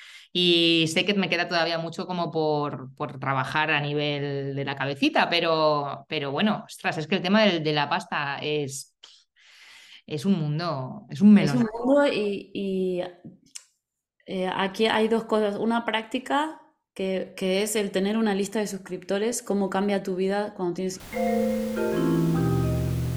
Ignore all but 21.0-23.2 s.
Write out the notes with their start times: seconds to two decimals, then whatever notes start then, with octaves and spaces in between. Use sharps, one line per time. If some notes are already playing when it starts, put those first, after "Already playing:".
21.13 A3 B4 C5 F5
21.27 A#4
21.76 F4 G4 A#4 D#5 A5
21.92 E3 C4 C#4 E4
22.34 D#2 B2 G4
22.64 D#5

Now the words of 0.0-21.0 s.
y sé que me queda todavía mucho como por, por trabajar a nivel de la cabecita, pero, pero bueno, ostras, es que el tema de, la pasta es, es un mundo, es un melón. Es un mundo y, eh, aquí hay dos cosas. Una práctica que, que, es el tener una lista de suscriptores, cómo cambia tu vida cuando tienes,